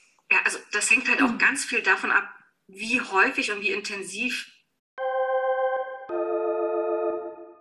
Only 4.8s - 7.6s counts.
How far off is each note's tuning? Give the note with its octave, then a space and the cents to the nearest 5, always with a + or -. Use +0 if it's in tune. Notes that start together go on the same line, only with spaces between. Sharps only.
C5 -5 G5 +0
F4 -10 A4 +0 D#5 +0